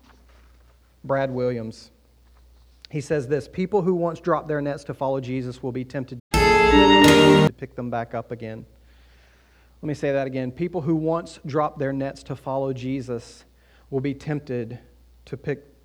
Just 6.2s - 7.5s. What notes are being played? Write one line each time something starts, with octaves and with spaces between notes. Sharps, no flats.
A#1 G#4 A4
G3 D4 A#5
D#2 D#3 G3 A#4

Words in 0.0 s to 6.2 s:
Brad Williams. He says this People who once dropped their nets to follow Jesus will be tempted